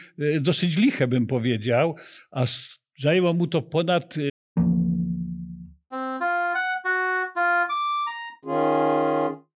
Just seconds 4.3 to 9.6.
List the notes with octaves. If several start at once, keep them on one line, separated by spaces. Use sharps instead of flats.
D2 E3 F3 A#3
C4
F4
F#5
F#4
F4
D6
A#5
D#3 C#4 F4 G#4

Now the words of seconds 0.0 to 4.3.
e, dosyć liche, bym powiedział, a zajęło mu to ponad